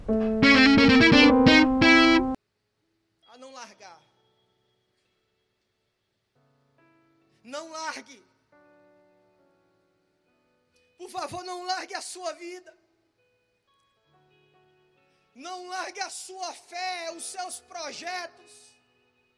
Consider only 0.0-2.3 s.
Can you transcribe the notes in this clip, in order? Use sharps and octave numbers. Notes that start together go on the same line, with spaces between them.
A3
C#4
C4
C#4
A#3 C#4
C4
E4
C4 D4
B3
C4
D#4
C4 E4